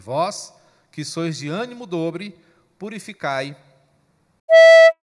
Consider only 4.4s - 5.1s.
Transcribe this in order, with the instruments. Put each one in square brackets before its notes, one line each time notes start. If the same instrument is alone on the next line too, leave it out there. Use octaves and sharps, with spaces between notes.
[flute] E5